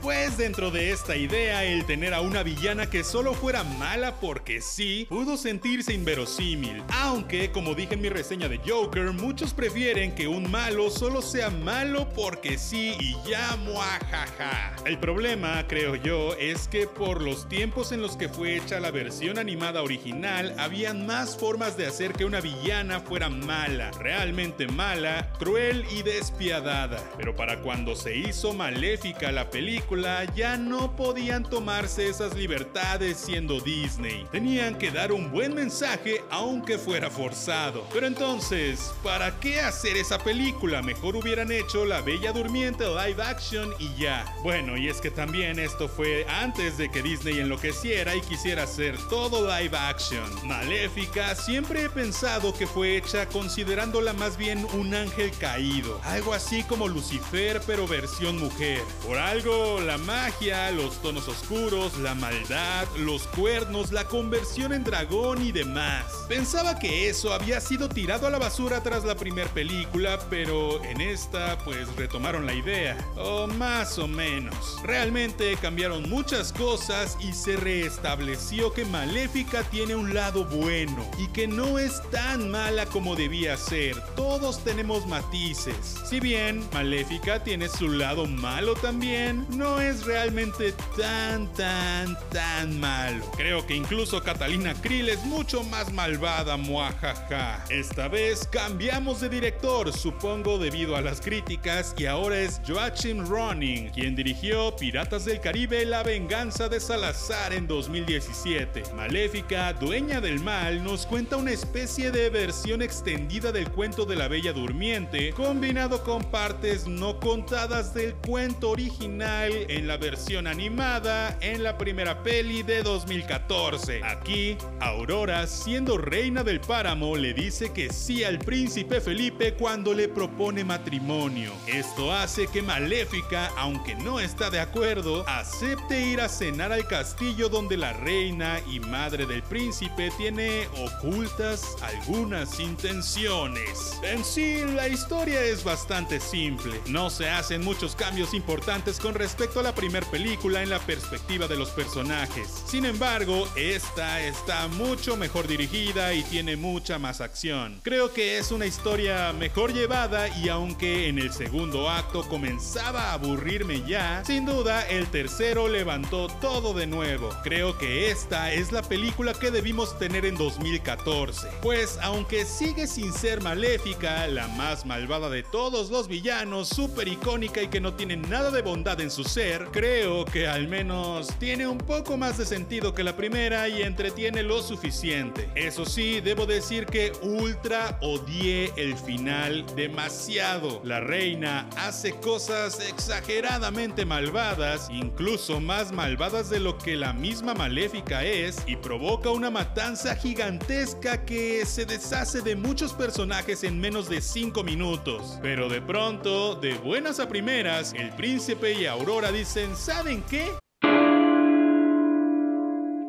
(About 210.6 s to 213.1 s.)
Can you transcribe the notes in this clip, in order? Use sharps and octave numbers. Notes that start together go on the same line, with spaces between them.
D4 E4 F4 G#4 D5